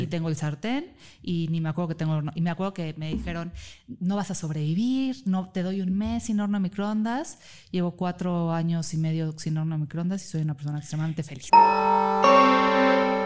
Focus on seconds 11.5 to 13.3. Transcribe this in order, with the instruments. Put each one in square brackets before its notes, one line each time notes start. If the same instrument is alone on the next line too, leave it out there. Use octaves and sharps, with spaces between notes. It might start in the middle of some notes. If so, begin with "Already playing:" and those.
[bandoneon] G3 A4 [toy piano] A#5
[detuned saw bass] C4 [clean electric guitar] C#5